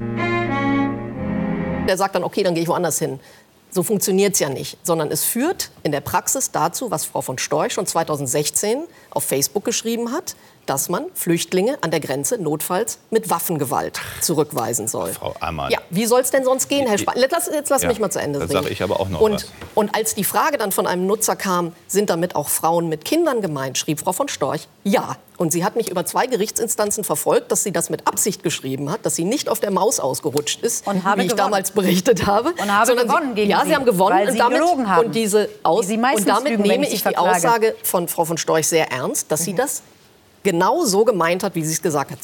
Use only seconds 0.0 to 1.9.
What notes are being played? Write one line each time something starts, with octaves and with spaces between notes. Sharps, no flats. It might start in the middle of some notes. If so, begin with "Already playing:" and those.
Already playing: A#2 G#3
F4
C#4
E2 C3 F3 G#3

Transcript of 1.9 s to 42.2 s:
der sagt dann, okay, dann gehe ich woanders hin. So funktioniert es ja nicht, sondern es führt in der Praxis dazu, was Frau von Storch schon 2016 auf Facebook geschrieben hat, dass man Flüchtlinge an der Grenze notfalls mit Waffengewalt zurückweisen soll. Frau Ammann. Ja, wie soll es denn sonst gehen, Herr Spahn? Jetzt lass, jetzt lass Ja, mich mal zu Ende reden. sage ich aber auch noch und, was. und als die Frage dann von einem Nutzer kam, sind damit auch Frauen mit Kindern gemeint, schrieb Frau von Storch, ja. Und sie hat mich über zwei Gerichtsinstanzen verfolgt, dass sie das mit Absicht geschrieben hat, dass sie nicht auf der Maus ausgerutscht ist, Und habe wie ich gewonnen. damals berichtet habe. Und habe sondern gewonnen sie, gegen Ja, Sie, sie haben gewonnen. weil und Sie damit, gelogen haben. Und, diese Aus und damit lügen, nehme ich ich die. Aussage von Frau von Storch sehr ernst, dass sie das genau so gemeint hat, wie sie es gesagt hat.